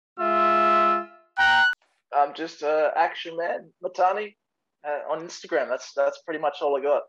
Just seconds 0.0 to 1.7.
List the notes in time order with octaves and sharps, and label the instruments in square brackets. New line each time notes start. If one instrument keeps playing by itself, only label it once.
[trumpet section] G#3 F4 E5 [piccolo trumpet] E6
[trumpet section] G5 A#5 [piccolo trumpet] F#6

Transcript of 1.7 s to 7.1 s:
I'm just uh, Action Man Matane uh, on Instagram. That's that's pretty much all I got.